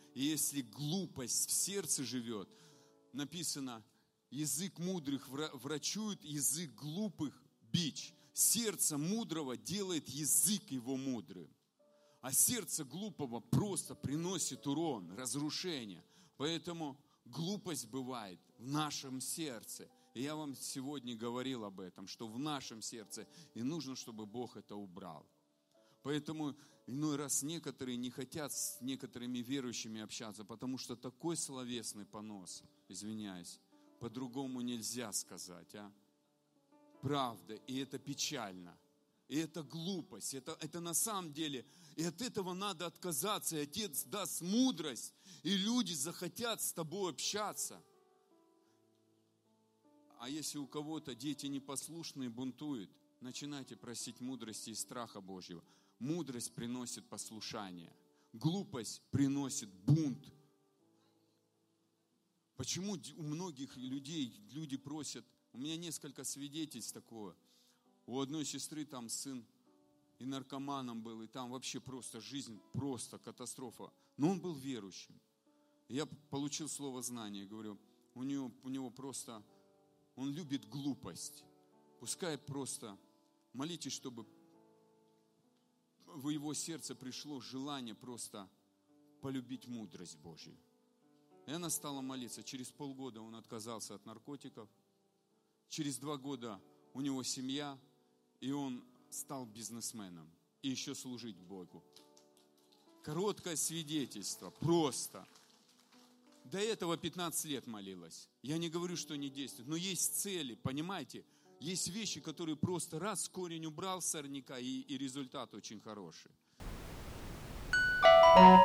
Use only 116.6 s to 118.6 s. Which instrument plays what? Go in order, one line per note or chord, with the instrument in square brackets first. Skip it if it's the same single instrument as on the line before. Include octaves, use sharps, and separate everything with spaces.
[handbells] F#6
E5 F#5 D6
B5
[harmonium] F#3 [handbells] C#5 A#5